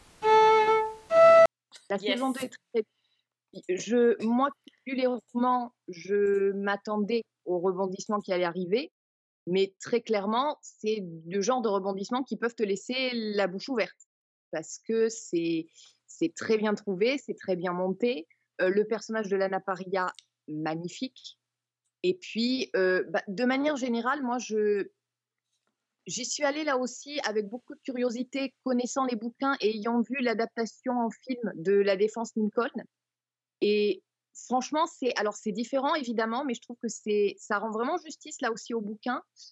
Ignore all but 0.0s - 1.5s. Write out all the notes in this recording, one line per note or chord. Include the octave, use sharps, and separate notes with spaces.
A4
E5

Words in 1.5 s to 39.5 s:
La Yes. saison 2 est très je, moi, lu les romans, je m'attendais au rebondissement qui allait arriver, mais très clairement, c'est le genre de rebondissement qui peuvent te laisser la bouche ouverte parce que c'est c'est très bien trouvé, c'est très bien monté. Euh, le personnage de Lana Paria, magnifique. Et puis, euh, bah, de manière générale, moi, je j'y suis allée là aussi avec beaucoup de curiosité, connaissant les bouquins et ayant vu l'adaptation en film de La Défense Lincoln. Et franchement, c'est alors c'est différent évidemment, mais je trouve que c'est ça rend vraiment justice là aussi au bouquin.